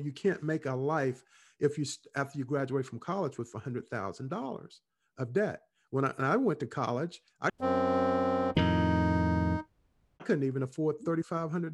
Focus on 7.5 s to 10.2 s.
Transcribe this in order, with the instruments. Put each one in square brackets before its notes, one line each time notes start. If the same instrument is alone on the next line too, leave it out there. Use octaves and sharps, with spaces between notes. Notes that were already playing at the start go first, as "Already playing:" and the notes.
[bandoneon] F#2 C4
[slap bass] F2 A2 D#3 [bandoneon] D#4